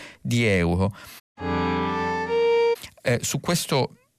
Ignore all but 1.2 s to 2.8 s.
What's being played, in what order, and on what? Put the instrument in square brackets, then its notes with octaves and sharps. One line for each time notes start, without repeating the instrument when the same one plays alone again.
[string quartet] F2 D3 G3 G#4
A4
A#4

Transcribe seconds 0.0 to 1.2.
di euro.